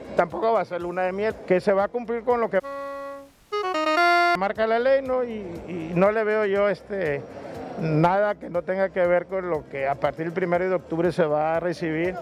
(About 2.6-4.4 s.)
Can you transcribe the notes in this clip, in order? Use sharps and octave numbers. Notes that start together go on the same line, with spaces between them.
C#4
G#4
F#4
D#4
D#4
F4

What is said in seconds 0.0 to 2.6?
Tampoco va a ser luna de miel, que se va a cumplir con lo que